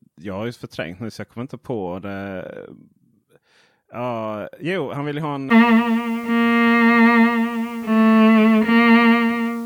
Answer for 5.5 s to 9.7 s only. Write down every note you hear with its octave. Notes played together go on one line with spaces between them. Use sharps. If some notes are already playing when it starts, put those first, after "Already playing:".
Already playing: A#3
A#3
A3
A#3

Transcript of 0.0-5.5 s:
jag har ju förträngt nu så jag kommer inte på det. Ja, jo, han ville ha en...